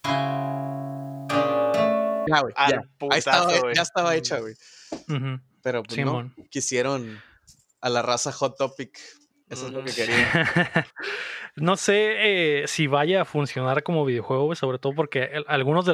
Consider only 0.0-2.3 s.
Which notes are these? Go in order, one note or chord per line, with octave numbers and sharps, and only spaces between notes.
C#3 E4 F#4 G#5 C6
A#2 C#4 D4 G4 G#4 G5
A3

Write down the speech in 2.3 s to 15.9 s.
ya, ya. estaba, ya estaba hecha, güey. Pero pues Simón. no, quisieron a la raza Hot Topic. Eso es lo que Ujú. querían. no sé eh, si vaya a funcionar como videojuego, sobre todo porque el- algunos de